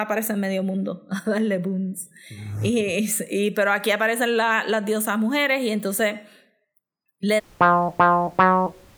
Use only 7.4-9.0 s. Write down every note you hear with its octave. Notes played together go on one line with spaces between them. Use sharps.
F3
F3
F#3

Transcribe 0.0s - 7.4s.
aparecen medio mundo a darle boons. Y, y- pero aquí aparecen la- las diosas mujeres y entonces le